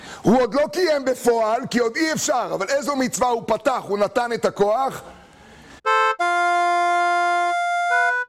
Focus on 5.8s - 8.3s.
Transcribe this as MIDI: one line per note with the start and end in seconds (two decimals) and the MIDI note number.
5.86 6.11 69
5.86 6.11 72
6.20 7.50 65
6.20 8.09 77
7.90 8.22 71